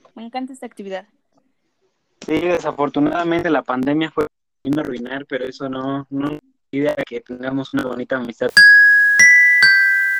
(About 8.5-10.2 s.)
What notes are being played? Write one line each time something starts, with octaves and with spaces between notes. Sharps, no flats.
G#6
B6
G6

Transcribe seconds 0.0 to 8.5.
encanta esta actividad. Sí, desafortunadamente la pandemia fue a arruinar, pero eso no, no idea que tengamos una bonita amistad